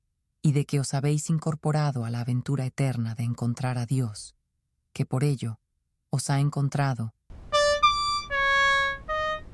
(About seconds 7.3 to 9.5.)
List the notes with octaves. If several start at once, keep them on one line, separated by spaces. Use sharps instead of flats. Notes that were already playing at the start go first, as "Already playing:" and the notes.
D5
D6
C#5
D#5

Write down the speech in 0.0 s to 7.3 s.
y de que os habéis incorporado a la aventura eterna de encontrar a Dios, que por ello os ha encontrado